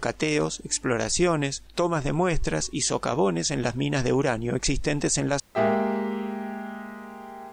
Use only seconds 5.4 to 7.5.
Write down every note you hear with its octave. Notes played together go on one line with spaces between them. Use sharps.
G#3 A#3 G4 E5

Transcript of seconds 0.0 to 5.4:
cateos, exploraciones, tomas de muestras y socavones en las minas de uranio existentes en la